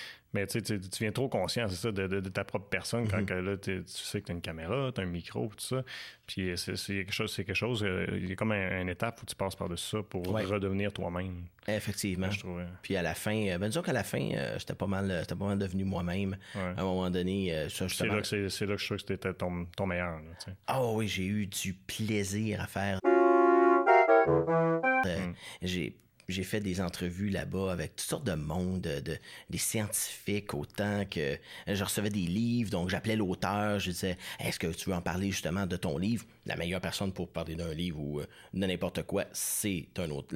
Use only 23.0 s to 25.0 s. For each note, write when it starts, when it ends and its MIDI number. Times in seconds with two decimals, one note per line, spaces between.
23.04 23.81 61
23.04 23.81 65
23.04 23.81 66
23.87 24.02 66
23.87 24.02 67
23.87 24.02 70
23.87 24.02 76
23.87 24.02 77
24.08 24.20 64
24.08 24.20 67
24.08 24.20 70
24.08 24.20 73
24.26 24.39 40
24.26 24.39 50
24.47 24.75 52
24.83 25.01 60
24.83 25.01 79